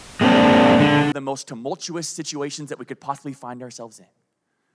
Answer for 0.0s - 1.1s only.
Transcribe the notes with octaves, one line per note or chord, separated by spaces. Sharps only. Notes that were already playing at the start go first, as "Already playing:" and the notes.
G#3 A#3 C4 D4
D3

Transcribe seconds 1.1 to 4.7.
the most tumultuous situations that we could possibly find ourselves in,